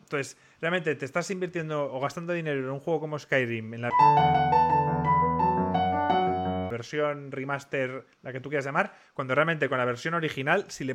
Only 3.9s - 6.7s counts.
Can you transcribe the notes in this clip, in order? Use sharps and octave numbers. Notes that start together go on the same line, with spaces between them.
B5
D3 A5
E2 F#5
E2 F#5
B3 A5
D3 A5
E2
E2 B5
B3
F#3 A5
F#2
F#2 F#5
D4
F#3 F#5
F#2
F#2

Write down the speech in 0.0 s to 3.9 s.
Entonces, realmente te estás invirtiendo o gastando dinero en un juego como Skyrim, en la